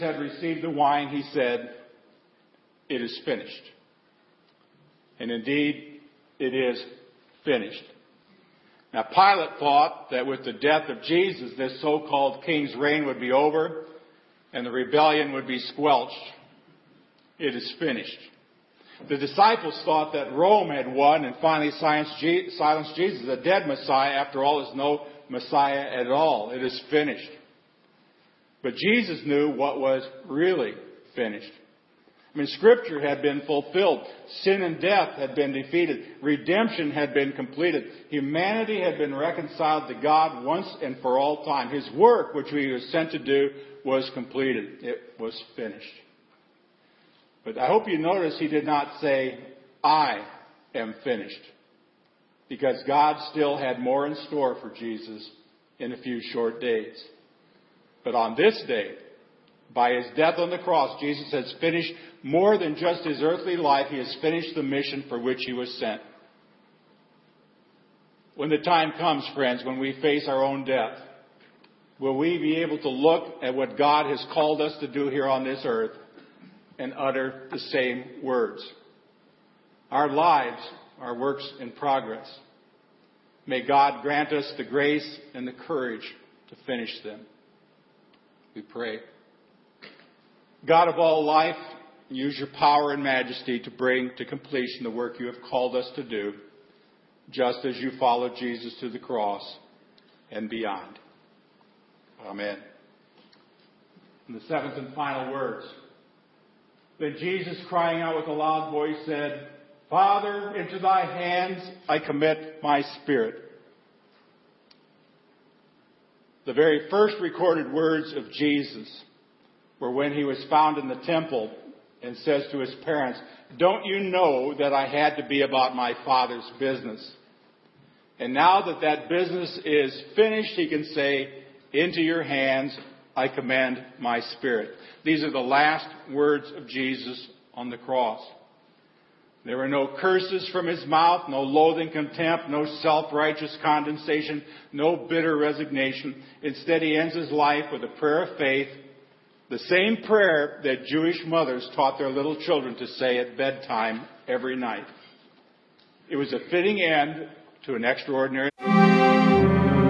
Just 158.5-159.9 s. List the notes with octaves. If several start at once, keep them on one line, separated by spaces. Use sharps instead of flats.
F3 G#3 C4 G4
F2 C#3 G3